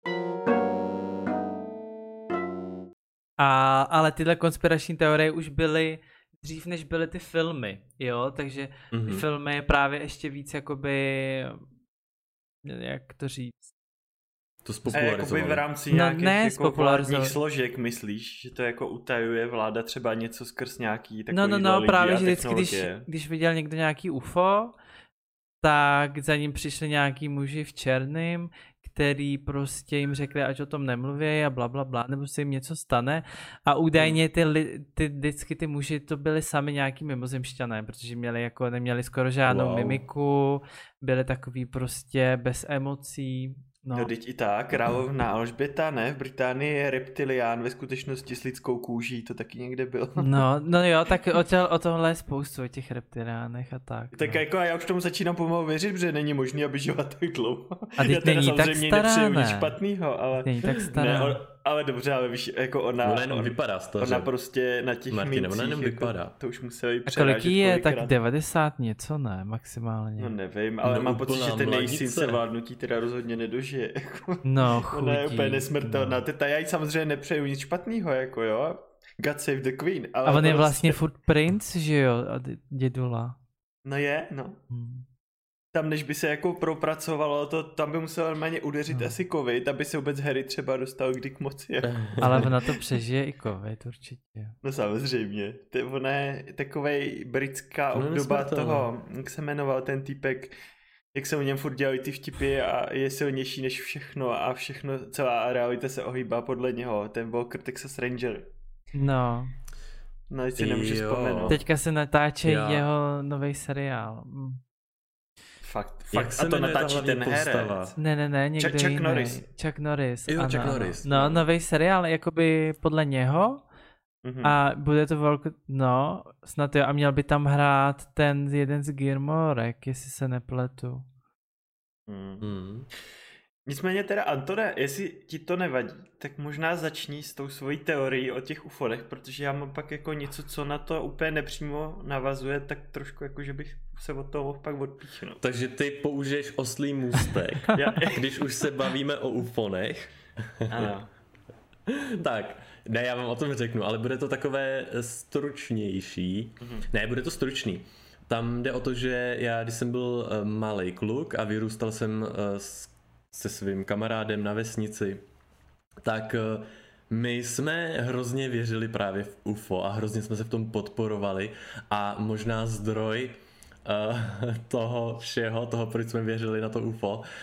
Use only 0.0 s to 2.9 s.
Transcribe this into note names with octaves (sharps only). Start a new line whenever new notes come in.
F3 F#3 A#4 B5
G2 A#3 B3 C#5
A3 B3 D#4
F#2 F4 E5